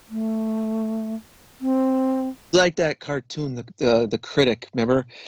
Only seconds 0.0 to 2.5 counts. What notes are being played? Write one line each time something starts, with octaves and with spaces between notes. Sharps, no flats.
A3
C4